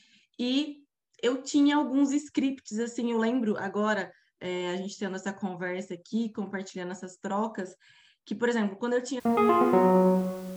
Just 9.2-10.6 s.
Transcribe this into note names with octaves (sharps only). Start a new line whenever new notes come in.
A#3
G#4
F4
B3
F#3